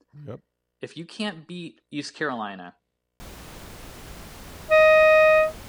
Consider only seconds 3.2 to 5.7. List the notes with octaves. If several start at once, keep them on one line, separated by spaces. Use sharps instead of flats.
D#5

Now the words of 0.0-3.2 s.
Yep if you can't beat East Carolina,